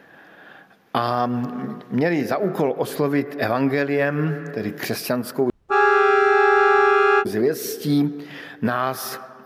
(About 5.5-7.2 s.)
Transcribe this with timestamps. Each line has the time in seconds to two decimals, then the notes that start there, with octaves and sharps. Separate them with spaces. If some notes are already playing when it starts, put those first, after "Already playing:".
5.71 G4 G#4 G#5 D6 E6 F6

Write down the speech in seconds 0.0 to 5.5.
a měli za úkol oslovit evangeliem, tedy křesťanskou